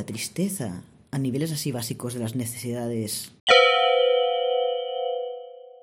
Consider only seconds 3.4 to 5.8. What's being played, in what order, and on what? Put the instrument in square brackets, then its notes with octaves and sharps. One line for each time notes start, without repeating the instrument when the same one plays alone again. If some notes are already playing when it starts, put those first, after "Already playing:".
[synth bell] B4 C5 F5 F#5 F#7 G7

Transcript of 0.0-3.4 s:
tristeza, a niveles así básicos de las necesidades